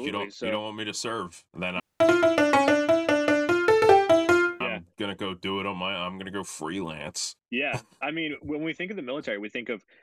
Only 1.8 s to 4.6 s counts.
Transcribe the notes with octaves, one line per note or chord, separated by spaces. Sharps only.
E4
F4
E4
D4
C#4
D4
E4
D4
D4
F4
A4
A4
G4
E4
F4